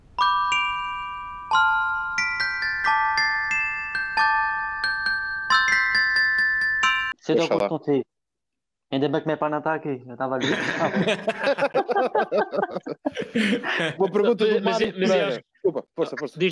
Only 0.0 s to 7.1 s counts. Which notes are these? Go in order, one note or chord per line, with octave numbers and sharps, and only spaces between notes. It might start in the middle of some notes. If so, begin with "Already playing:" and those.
B5 D6 G6
D7 F7
A5 C6 F6
B6 D7
G6 B6
A6
A5 D6 G6 B6
A6 C7
C7 E7
G6
A5 D6 G6 A6
G6
G6
C6 E6 G6 A6
C7
G6 B6
A6
A6
A6
A6
C6 E6 G6 D7 F7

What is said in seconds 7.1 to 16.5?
Se eu estou contigo. Ainda bem que meu pai não está aqui. Eu estava ali. Uma pergunta do Mário Pereira. Desculpa, força, força. Diz,